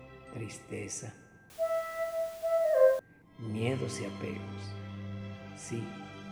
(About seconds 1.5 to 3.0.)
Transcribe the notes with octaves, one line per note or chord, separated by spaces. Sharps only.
E5
E5
D#5
C5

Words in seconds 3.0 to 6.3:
miedos y apegos. Sí,